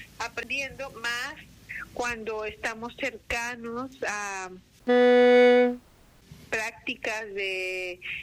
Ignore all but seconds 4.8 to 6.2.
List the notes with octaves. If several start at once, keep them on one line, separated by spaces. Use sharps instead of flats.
B3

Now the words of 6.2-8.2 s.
prácticas de,